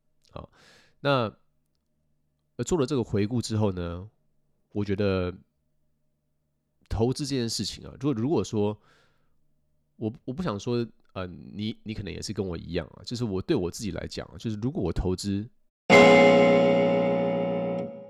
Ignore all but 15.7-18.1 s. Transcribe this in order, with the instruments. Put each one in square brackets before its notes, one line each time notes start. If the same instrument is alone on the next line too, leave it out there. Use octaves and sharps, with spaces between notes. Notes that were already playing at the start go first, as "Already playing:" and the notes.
[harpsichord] A#1 G#2 B3 C#4 E5 C6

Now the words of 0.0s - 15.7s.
好，那做了这个回顾之后呢，我觉得投资这件事情啊，如果如果说我我不想说，呃，你你可能也是跟我一样啊，就是我对我自己来讲啊，就是如果我投资